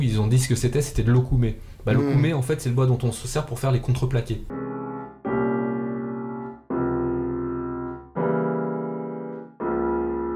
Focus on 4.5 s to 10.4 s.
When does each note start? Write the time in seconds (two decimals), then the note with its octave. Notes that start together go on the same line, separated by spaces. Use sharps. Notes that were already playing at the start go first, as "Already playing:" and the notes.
Already playing: C2 C3 E3 G#3 C#4
5.25 C2 A#2 G3 C#4 G4
6.70 C#2 C3 F3
8.15 C#3 E3 G3 A#3
9.60 C#2 C#3 F3 A#3